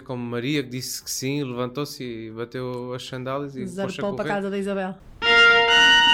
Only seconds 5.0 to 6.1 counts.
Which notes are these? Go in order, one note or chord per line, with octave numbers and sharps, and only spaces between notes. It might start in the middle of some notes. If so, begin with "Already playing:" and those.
A#4 F5
A#5 F#6